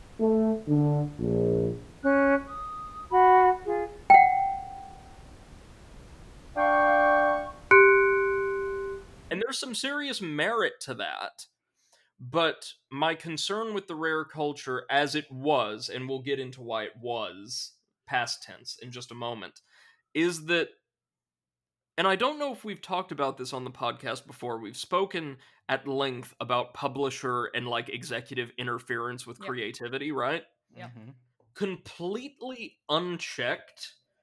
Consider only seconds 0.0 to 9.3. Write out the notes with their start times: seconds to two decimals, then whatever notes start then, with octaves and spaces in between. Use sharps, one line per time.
0.20 A3
0.68 D3
1.20 A#1
2.02 C#4 F#6
2.47 D#6
3.09 F#4 B5
3.65 F4 G#4
4.10 F#5 G5
6.56 D4 F5 G5 C#6
7.71 G4 C6 F#6 C#7 D7